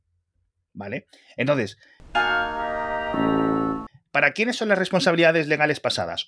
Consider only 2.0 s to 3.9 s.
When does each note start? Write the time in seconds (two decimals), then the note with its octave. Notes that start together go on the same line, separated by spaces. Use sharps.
2.15 A#3 D#4 F#4 F5 G#5 A5 F6 G6
2.54 G4 D#5 A#5
3.13 A1 F#4 A4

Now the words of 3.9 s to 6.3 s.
¿para quiénes son las responsabilidades legales pasadas?